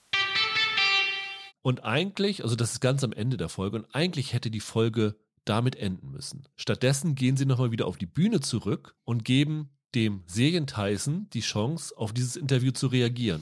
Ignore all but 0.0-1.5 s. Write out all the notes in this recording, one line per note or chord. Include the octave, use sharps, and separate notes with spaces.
G4
A4
A4
G4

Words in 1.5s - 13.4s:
Und eigentlich, also das ist ganz am Ende der Folge, und eigentlich hätte die Folge damit enden müssen. Stattdessen gehen sie nochmal wieder auf die Bühne zurück und geben dem Serien Tyson die Chance, auf dieses Interview zu reagieren.